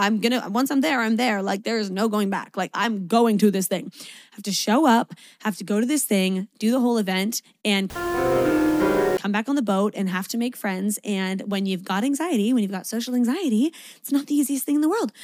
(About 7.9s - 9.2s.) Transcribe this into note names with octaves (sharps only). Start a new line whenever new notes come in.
F4
C3 B3
A#3 D#4
D#3 D4
G#3 C#4 G4 B4
F#3